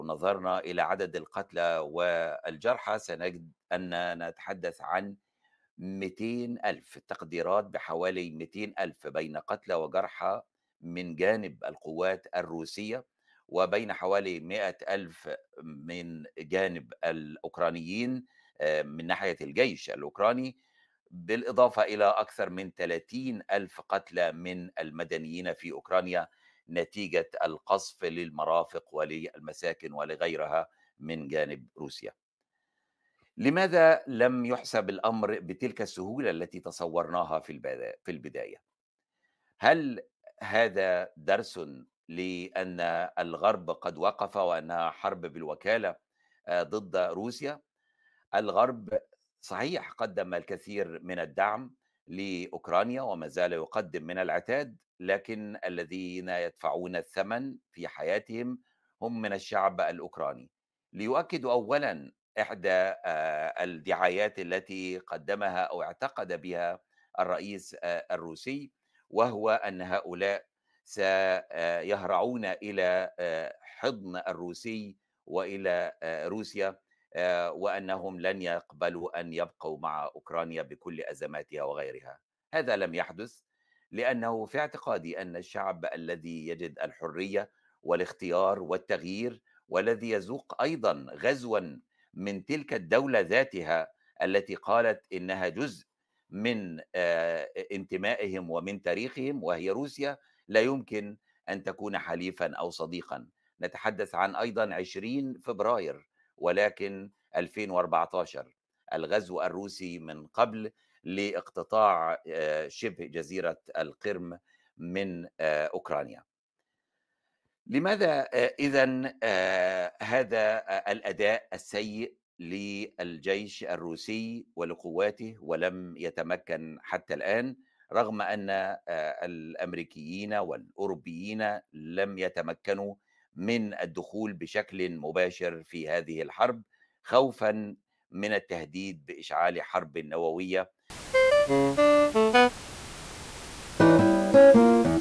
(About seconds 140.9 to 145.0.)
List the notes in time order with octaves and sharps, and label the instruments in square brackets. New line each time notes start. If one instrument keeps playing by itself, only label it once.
[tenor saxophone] C5
D5
C#3
D4
A3
B3
[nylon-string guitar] E3 D#4 F#4 B4 C#5 D5
G3 B3 E4
B3 C#4
A#3 F4
E2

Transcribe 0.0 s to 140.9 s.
نظرنا إلى عدد القتلى والجرحى سنجد ان نتحدث عن 200 ألف تقديرات بحوالي 200 ألف بين قتلى وجرحى من جانب القوات الروسية وبين حوالي 100 ألف من جانب الأوكرانيين آه، من ناحية الجيش الأوكراني بالإضافة إلى أكثر من 30 ألف قتلى من المدنيين في أوكرانيا نتيجة القصف للمرافق وللمساكن ولغيرها من جانب روسيا. لماذا لم يحسب الأمر بتلك السهولة التي تصورناها في في البداية؟ هل هذا درس لأن الغرب قد وقف وأنها حرب بالوكالة آه، ضد روسيا؟ الغرب صحيح قدم الكثير من الدعم لأوكرانيا وما زال يقدم من العتاد لكن الذين يدفعون الثمن في حياتهم هم من الشعب الأوكراني ليؤكدوا اولا إحدى آه، الدعايات التي قدمها أو اعتقد بها الرئيس آه، الروسي وهو أن هؤلاء سيهرعون إلى آه، حضن الروسي وإلى روسيا وأنهم لن يقبلوا أن يبقوا مع أوكرانيا بكل أزماتها وغيرها. هذا لم يحدث لأنه في اعتقادي أن الشعب الذي يجد الحرية والاختيار والتغيير والذي يذوق أيضا غزوا من تلك الدولة ذاتها التي قالت إنها جزء من آه، انتمائهم ومن تاريخهم وهي روسيا لا يمكن أن تكون حليفا أو صديقا. نتحدث عن أيضا 20 فبراير ولكن 2014 الغزو الروسي من قبل لاقتطاع آه، شبه جزيرة القرم من آه، أوكرانيا. لماذا اذا آه، هذا الأداء السيء؟ للجيش الروسي ولقواته ولم يتمكن حتى الآن رغم أن الأمريكيين والأوروبيين لم يتمكنوا من الدخول بشكل مباشر في هذه الحرب خوفا من التهديد بإشعال حرب نووية